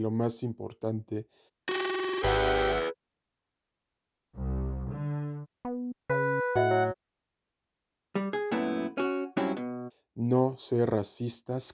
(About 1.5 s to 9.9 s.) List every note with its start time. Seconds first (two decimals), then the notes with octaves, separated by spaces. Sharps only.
1.69 F#4 G4
2.24 G#1 G4 G#4 B4 E5 F#5
4.35 C2
4.89 D3
5.65 B3
6.09 C#3 B4
6.55 A2 F#4 D#5 E5 F#5
6.70 F#3
8.15 G3
8.33 G#4
8.51 F#2 A#2 F#3 A3 B3 E4
8.98 C#4 F#4
9.37 G2 F#3 C4 C#4 E4
9.57 B2